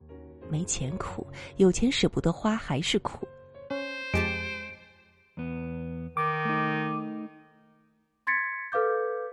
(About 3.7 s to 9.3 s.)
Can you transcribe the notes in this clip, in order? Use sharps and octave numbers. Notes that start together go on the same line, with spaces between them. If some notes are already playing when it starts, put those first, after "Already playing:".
C#4 C5
F2 G#3 G4 A5 D7
E2 B3
D#3 D6
A3 D#4
C6 G#6 A6 B6 C#7
A4 B4 F5 D6 G6